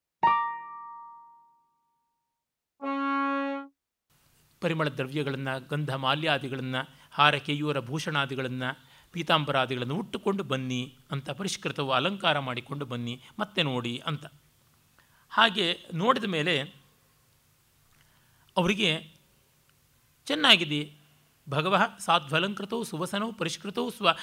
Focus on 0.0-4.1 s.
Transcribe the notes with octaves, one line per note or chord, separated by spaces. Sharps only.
A#5 D6
C#4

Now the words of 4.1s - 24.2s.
ಪರಿಮಳ ದ್ರವ್ಯಗಳನ್ನು, ಗಂಧ ಮಾಲ್ಯಾದಿಗಳನ್ನು ಹಾರ ಭೂಷಣಾದಿಗಳನ್ನು, ಪೀತಾಂಬರಾದಿಗಳನ್ನು ಉಟ್ಟುಕೊಂಡು ಬನ್ನಿ ಅಂತ ಪರಿಷ್ಕೃತವು ಅಲಂಕಾರ ಮಾಡಿಕೊಂಡು ಬನ್ನಿ, ಮತ್ತೆ ನೋಡಿ ಅಂತ. ಹಾಗೆ ನೋಡಿದ ಮೇಲೆ ಅವರಿಗೆ ಚೆನ್ನಾಗಿದೆ ಭಗವ ಸಾಧ್ವಲಂಕೃತೌ ಸುವಸನೌ ಪರಿಷ್ಕೃತೌ ಸ್ವ